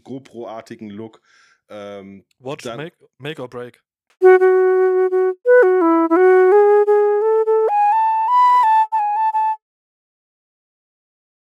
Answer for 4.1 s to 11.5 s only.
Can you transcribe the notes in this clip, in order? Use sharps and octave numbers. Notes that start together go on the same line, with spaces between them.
F#4
F#4
F#4
B4
F#4
E4
E4
F#4
G#4
G#4
A4
A4
G#5
A5
B5
A5
A5
G#5
A5
A5